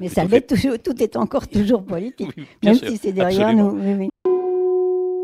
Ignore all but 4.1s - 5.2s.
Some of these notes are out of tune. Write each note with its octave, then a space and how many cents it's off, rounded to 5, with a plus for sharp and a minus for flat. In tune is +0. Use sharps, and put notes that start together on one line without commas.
F#4 -20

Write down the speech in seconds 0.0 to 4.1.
Mais ça fait... toujours, tout est encore toujours politique, même si c'est derrière nous.